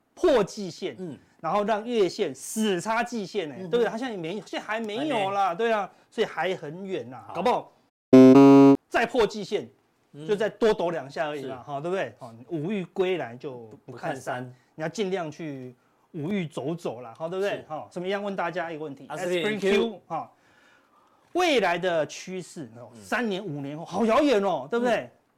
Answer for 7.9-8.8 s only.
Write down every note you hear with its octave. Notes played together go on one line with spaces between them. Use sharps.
C3
C#3